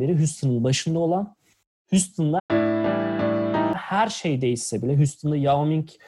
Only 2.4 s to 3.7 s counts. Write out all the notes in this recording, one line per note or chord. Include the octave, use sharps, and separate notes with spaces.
A2 D4 E4
E3 G3 D4
A2 D4
E3 G3 D#4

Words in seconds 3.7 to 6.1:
her şey değişse bile Houston'da Yao Ming,